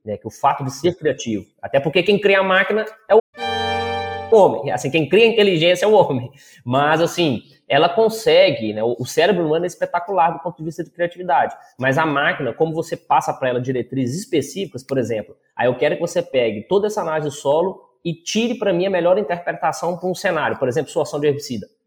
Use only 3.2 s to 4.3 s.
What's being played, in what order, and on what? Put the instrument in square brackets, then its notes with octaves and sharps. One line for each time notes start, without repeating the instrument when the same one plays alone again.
[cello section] F#2 A4 D5 [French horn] A#3 [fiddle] G5